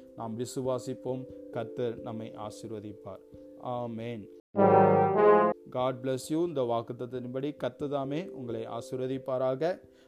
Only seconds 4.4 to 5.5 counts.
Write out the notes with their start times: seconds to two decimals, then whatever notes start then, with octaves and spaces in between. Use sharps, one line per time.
4.56 G#2 D#3 F#3 G3
5.14 A2 F3 G#3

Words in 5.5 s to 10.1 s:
காட் பிளஸ் யூ இந்த வாக்குத்தத்தின்படி கத்துதாமே உங்களை ஆசிர்வதிப்பாராக.